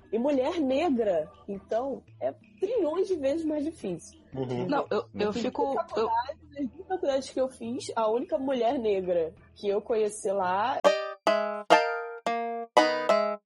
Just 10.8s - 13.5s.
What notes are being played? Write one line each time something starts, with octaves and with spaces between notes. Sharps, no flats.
G4 D5 D#5
G#3 E5
A#4 D#5 F5 G5 A5
A#3
D#3 B3 D#4 B5
G#3 E5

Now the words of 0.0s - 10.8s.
E mulher negra, então, é trilhões de vezes mais difícil. Uhum. Não, eu, eu fico. Eu, Nas duas faculdades que eu fiz, a única mulher negra que eu conheci lá